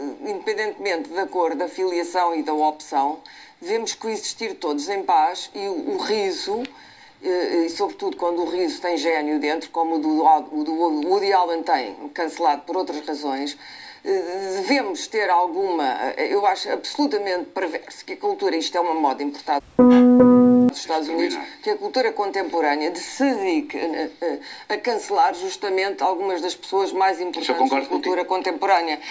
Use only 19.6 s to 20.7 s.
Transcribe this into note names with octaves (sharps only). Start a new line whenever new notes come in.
B3
B3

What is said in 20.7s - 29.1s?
dos Estados Unidos, que a cultura contemporânea se dedique a, a, cancelar justamente algumas das pessoas mais importantes da cultura contemporânea.